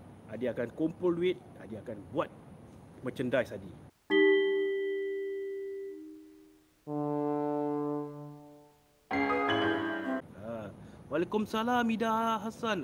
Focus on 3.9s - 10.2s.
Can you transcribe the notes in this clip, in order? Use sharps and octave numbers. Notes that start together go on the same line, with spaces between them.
D#4 G4 B6 G7
D3
C#2 C#4 G#4 F5 C7
B4 D#6
A1 E4 G#6 F#7
G2 G6
C4 E5